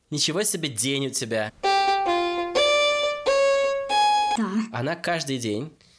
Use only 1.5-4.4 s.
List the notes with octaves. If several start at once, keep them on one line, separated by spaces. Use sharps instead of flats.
G4
F4
D5
C#5
G#5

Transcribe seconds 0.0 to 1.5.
Ничего себе день у тебя.